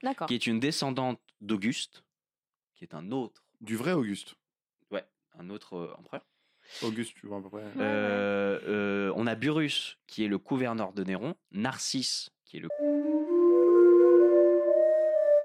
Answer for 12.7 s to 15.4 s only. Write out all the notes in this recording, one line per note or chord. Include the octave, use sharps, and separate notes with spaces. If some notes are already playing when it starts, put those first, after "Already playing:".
Already playing: D5
D4
D#4
F4
B4
G#4
A#4
B4
D5
D#5
D5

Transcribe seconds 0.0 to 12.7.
D'accord. Qui est une descendante d'Auguste, qui est un autre, Du vrai Auguste. ouais, un autre euh, empereur. Auguste, tu vois à peu près. Euh, euh, on a Burrus, qui est le gouverneur de Néron, Narcisse, qui est le